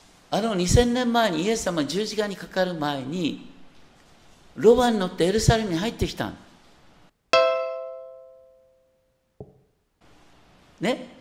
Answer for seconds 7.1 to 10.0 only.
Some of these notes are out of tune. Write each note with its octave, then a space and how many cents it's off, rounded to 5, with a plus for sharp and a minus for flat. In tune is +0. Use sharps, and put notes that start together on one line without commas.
C5 -5 E5 +0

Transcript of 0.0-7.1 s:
あの2000年前にイエス様十字架にかかる前に ロバに乗ってエルサレムに入ってきた